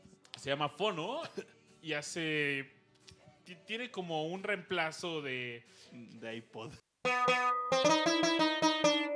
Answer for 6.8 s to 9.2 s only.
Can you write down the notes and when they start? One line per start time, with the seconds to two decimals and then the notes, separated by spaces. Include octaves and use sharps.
7.05 B3
7.28 B3
7.72 C4
7.84 D4
7.89 D#4
8.06 E4
8.23 E4
8.39 D#4
8.62 D#4
8.84 D4